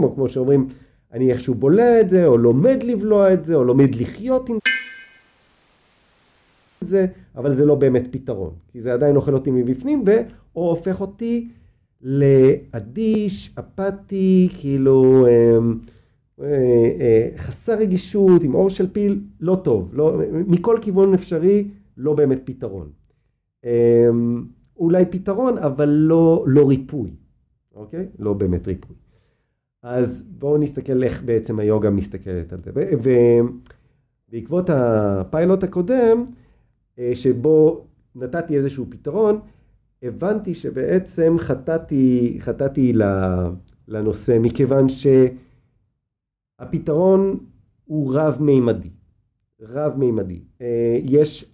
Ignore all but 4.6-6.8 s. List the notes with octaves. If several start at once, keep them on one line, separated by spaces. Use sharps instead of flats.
G6 A6 C7 C#7 D#7 F#7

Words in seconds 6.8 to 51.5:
זה, אבל זה לא באמת פתרון. כי זה עדיין אוכל אותי מבפנים, ו... או הופך אותי לאדיש, אפאתי, כאילו אה, אה, אה, חסר רגישות, עם אור של פיל, לא טוב. לא, מכל כיוון אפשרי, לא באמת פתרון. אה, אולי פתרון, אבל לא, לא ריפוי, אוקיי? לא באמת ריפוי. אז בואו נסתכל איך בעצם היוגה מסתכלת על זה. ובעקבות הפיילוט הקודם, אה, שבו נתתי איזשהו פתרון, הבנתי שבעצם חטאתי, חטאתי לנושא, מכיוון שהפתרון הוא רב-מימדי. רב-מימדי. אה, יש